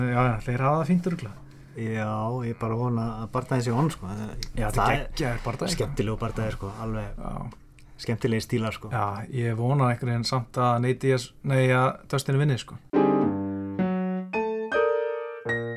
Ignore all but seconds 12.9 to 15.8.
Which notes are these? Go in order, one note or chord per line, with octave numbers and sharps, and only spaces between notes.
D3 G3 C4 D#4 G4 G#4
G2
F#3
A3 A5 D#7
A4 A#4 D5 D#6 G6
A#2 A#6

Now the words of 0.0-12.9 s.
já, þeir hafa það fínt örgla Já, ég bara vona að partæðin sé onn sko. já, það það er geggjaður bara það skemmtilegu partæði sko. alveg já, skemmtilegi stílar sko. já, ég vona einhvern veginn samt að neyti að Dustin vinni sko.